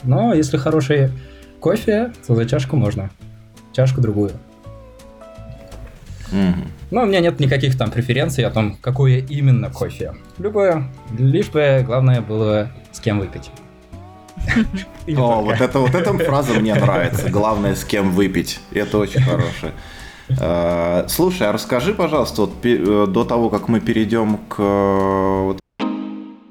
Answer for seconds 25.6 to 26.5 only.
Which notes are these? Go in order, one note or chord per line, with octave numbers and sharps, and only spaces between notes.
G#3 A#3 C4 D#4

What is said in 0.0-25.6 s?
Но если хороший кофе, то за чашку можно. Чашку другую. Но у меня нет никаких там преференций о том, какое именно кофе. Любое, лишь бы главное было с кем выпить. О, вот это вот эта фраза мне нравится. Главное, с кем выпить. Это очень хорошее. Э, Слушай, а расскажи, пожалуйста, вот э, до того, как мы перейдем к э, вот